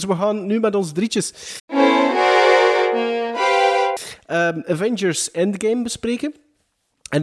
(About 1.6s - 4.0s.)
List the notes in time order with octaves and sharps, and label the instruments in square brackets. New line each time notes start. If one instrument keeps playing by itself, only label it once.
[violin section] B3 C#4 E4 A4 C5
F#4 G#4 A#4 C5 D5
A#3
G4 B4 C5 F5 G5 B5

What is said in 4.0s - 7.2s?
ehm, Avengers Endgame bespreken. En